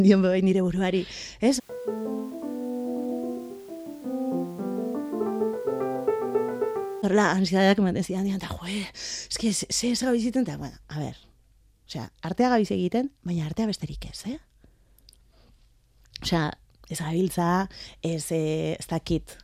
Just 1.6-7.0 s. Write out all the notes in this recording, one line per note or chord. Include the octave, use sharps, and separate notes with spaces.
B4
A3 A4
C4
E4
B3 D4
E4
D4
E4
F4
F4
G4
E4
D4
B3 C4
F3
G3 B3
A3
D4
A3 F4
A4
G4
A4
B4
C3 A4
G4
B4
A4
B2 G4
A4
B4
A4
G4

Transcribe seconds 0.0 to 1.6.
dion bai nire buruari. Ez,